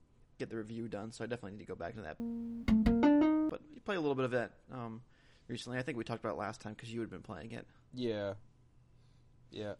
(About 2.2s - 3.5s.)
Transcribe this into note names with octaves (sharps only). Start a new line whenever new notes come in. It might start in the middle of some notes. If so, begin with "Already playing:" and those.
Already playing: A#3
A3
A#3
D4
D#4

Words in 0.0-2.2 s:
get the review done, so I definitely need to go back to that.